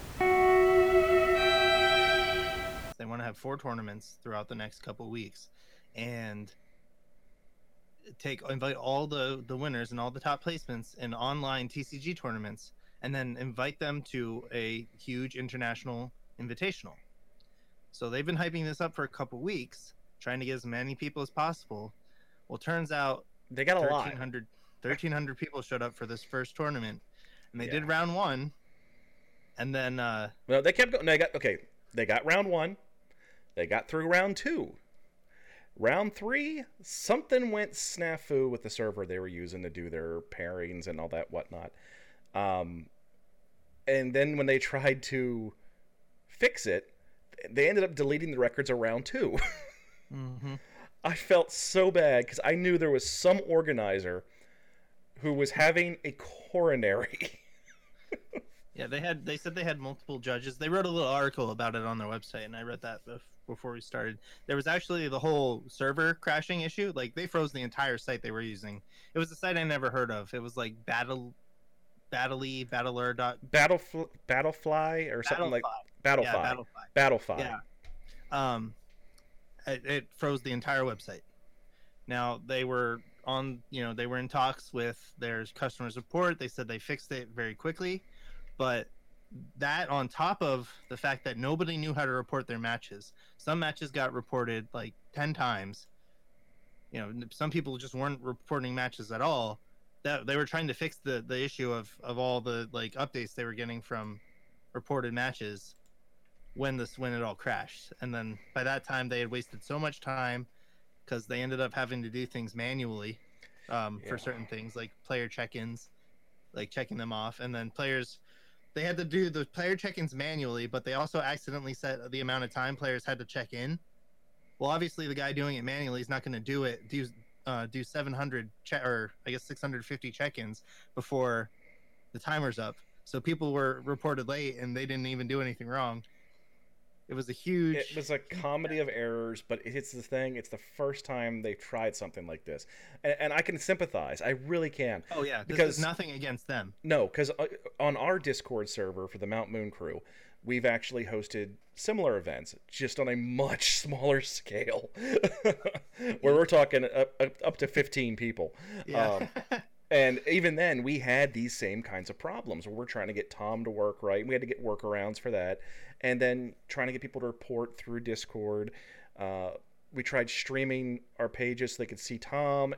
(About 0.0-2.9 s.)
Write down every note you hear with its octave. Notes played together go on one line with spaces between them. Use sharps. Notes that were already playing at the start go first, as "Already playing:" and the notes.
F#4 E5
G5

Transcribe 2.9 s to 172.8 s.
They want to have four tournaments throughout the next couple weeks, and take invite all the the winners and all the top placements in online TCG tournaments, and then invite them to a huge international invitational. So they've been hyping this up for a couple weeks, trying to get as many people as possible. Well, turns out They got a lot. 1300, 1300 people showed up for this first tournament, and they did round one, and then uh, No, they kept going. They got okay. They got round one. They got through round two. Round three, something went snafu with the server they were using to do their pairings and all that whatnot. Um, and then when they tried to fix it, they ended up deleting the records of round two. I felt so bad because I knew there was some organizer who was having a coronary. yeah, they had they said they had multiple judges. They wrote a little article about it on their website, and I read that bef- before we started. There was actually the whole server crashing issue. Like they froze the entire site they were using. It was a site I never heard of. It was like battle, battley, battler dot Battlefl- Battlefly or something like. Battlefy. Yeah, Battlefy. Battlefy. Yeah. Um, it, it froze the entire website. Now they were on, you know, they were in talks with their customer support. They said they fixed it very quickly, but that on top of the fact that nobody knew how to report their matches. Some matches got reported like 10 times. You know, some people just weren't reporting matches at all. That they were trying to fix the the issue of of all the like updates they were getting from reported matches when this when it all crashed. And then by that time they had wasted so much time because they ended up having to do things manually um, Yeah. for certain things like player check-ins like checking them off. And then players they had to do the player check-ins manually but they also accidentally set the amount of time players had to check in. Well obviously the guy doing it manually is not going to do it do uh, do 700 check or i guess 650 check-ins before the timer's up. So people were reported late and they didn't even do anything wrong it was a huge It was a comedy of errors, but it's the thing. It's the first time they've tried something like this, and, and I can sympathize. I really can. oh yeah this because- is nothing against them No, because on our Discord server for the Mount Moon Crew, we've actually hosted similar events, just on a much smaller scale, where we're talking up, up, up to 15 people. yeah Um, and even then, we had these same kinds of problems where we're trying to get Tom to work right. We had to get workarounds for that. And then trying to get people to report through Discord. Uh, we tried streaming our pages so they could see Tom.